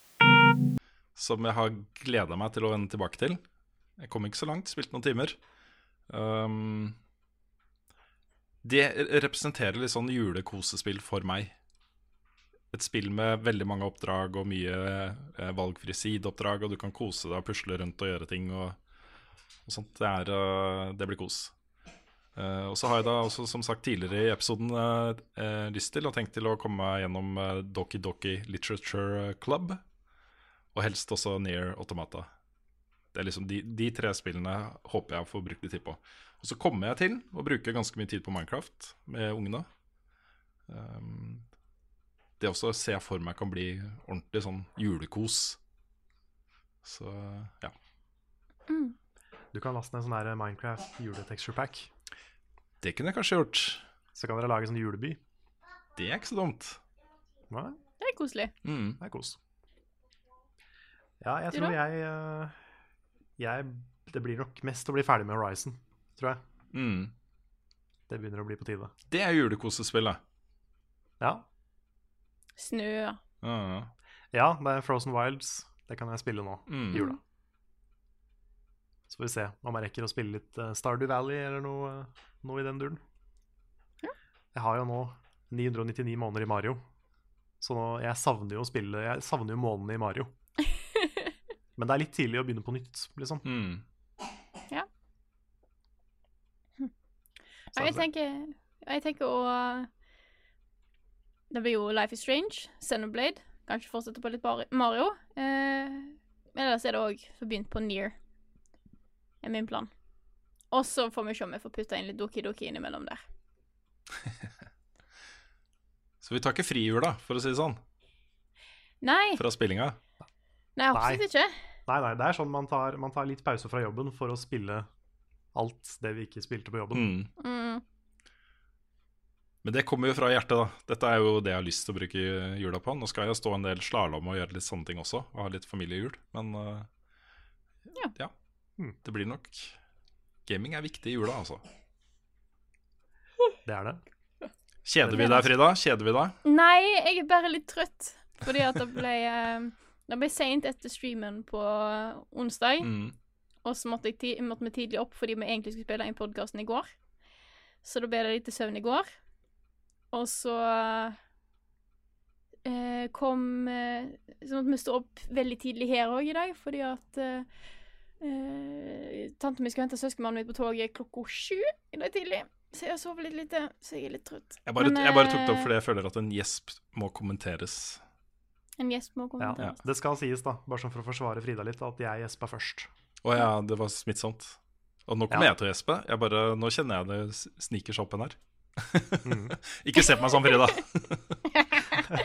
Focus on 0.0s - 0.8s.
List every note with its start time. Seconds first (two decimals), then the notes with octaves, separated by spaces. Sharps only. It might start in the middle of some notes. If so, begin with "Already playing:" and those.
0.21 C#3 E3 G3 B3 A#4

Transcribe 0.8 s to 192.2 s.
som jeg har gleda meg til å vende tilbake til. Jeg kom ikke så langt, spilte noen timer. Um, det representerer litt sånn julekosespill for meg. Et spill med veldig mange oppdrag og mye eh, valgfrie sideoppdrag, og du kan kose deg og pusle rundt og gjøre ting og, og sånt. Det, er, uh, det blir kos. Uh, og så har jeg da også, som sagt tidligere i episoden, uh, uh, lyst til og tenkt til å komme meg gjennom Doki Doki Literature Club. Og helst også Near Automata. Det er liksom de, de tre spillene håper jeg får brukt litt tid på. Og så kommer jeg til å bruke ganske mye tid på Minecraft med ungene. Um, det også ser jeg for meg kan bli ordentlig sånn julekos. Så ja. Du kan laste ned en sånn her Minecraft juletexture pack. Det kunne jeg kanskje gjort. Så kan dere lage sånn juleby. Det er ikke så dumt. Nei, Det er koselig. Mm. det er kos. Ja, jeg Du tror jeg, eh, jeg Det blir nok mest å bli ferdig med Horizon, tror jeg. Mm. Det begynner å bli på tide. Det er julekosespillet. Ja, Snø. Ja. ja det er Frozen Wilds. Det kan jeg spille nå Mm. i jula. Så får vi se om jeg rekker å spille litt eh, Stardew Valley eller noe, noe i den duren. Jeg har jo nå 999 måneder i Mario, så nå, jeg savner jo å spille Jeg savner jo månedene i Mario. Men det er litt tidlig å begynne på nytt, liksom. Mm. Ja, jeg tenker, jeg tenker å Det blir jo Life is Strange, Xenoblade. Kanskje fortsette på litt Mario. Eh, ellers er det òg forbegynt på Near. er min plan. Og så får vi se om vi får putta inn litt Doki Doki innimellom der. Så vi tar ikke frihjul, da, for å si det sånn, Nei, fra spillinga. nei absolutt ikke. Nei, nei, det er sånn man tar, man tar litt pause fra jobben for å spille alt det vi ikke spilte på jobben. Mm. Mm. Men det kommer jo fra hjertet, da. Dette er jo det jeg har lyst til å bruke jula på. Nå skal jeg stå en del slalåm og gjøre litt sånne ting også, og ha litt familiejul, men uh, Ja. ja. Det blir nok Gaming er viktig i jula, altså. Det er det. Kjeder vi deg, Frida? Kjeder vi deg? Nei, jeg er bare litt trøtt. Fordi at det ble eh, Det ble seint etter streamen på onsdag. Mm. Og så måtte, jeg vi tidlig opp fordi vi egentlig skulle spille inn podkasten i går. Så da ble det litt søvn i går. Og så eh, kom eh, Så måtte vi stå opp veldig tidlig her òg i dag, fordi at eh, eh, Tante mi skulle hente søskenmannen mitt på toget klokka sju i dag tidlig. Så jeg har sovet litt lite, så jeg er litt trøtt. Jeg bare, Men, jeg bare tok det opp eh, fordi jeg føler at en gjesp må kommenteres. En gjesp må Ja. ja. Det skal sies, da, bare sånn for å forsvare Frida litt, at jeg gjespa først. Å ja, det var smittsomt. Og nå kommer Ja. jeg til å gjespe. Jeg bare, nå kjenner jeg det sniker seg opp en her. Mm. Ikke se på meg sånn, Frida.